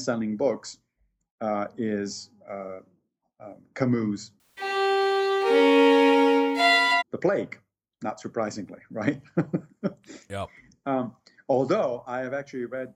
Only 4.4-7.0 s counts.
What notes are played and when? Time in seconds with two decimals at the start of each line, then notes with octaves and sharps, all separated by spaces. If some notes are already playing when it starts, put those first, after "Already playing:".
4.59 G4
5.44 C#4 A#4
6.56 F5 B5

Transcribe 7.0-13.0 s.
The Plague. Not surprisingly, right? yeah. Um, Although I have actually read